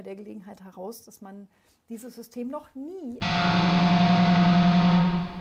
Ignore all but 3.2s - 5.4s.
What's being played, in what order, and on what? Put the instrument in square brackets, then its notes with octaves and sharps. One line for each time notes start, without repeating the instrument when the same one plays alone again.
[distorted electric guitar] F3 F#3